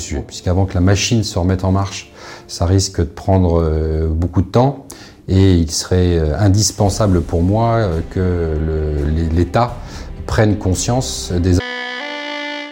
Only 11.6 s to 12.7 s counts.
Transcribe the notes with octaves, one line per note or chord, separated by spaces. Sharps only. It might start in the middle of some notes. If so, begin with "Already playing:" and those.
Already playing: B3
D4